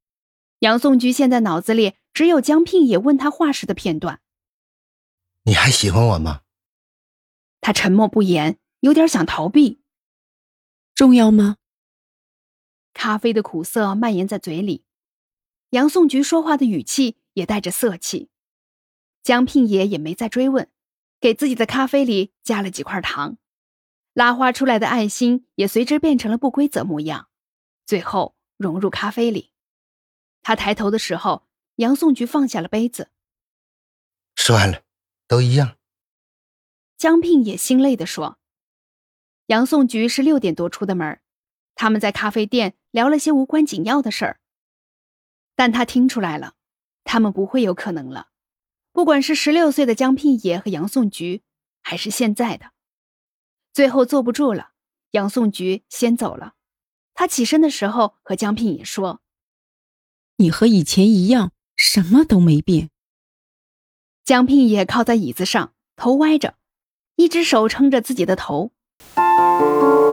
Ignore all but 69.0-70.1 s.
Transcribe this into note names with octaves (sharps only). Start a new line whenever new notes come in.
F4 A5
F3
D3
C#4